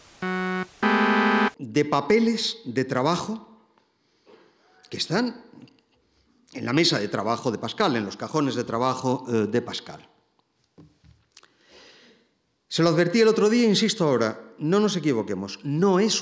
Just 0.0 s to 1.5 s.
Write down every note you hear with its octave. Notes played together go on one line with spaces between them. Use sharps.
F#3
G#3 A3 B3 G4